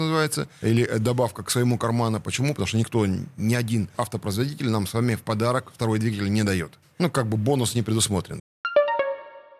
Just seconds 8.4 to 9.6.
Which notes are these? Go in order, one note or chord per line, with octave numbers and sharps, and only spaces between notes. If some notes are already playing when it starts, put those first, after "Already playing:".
F6
D5
A#5
C#5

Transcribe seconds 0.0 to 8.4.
называется, или добавка к своему карману. Почему? Потому что никто, ни один автопроизводитель нам с вами в подарок второй двигатель не дает ну, как бы бонус не предусмотрен,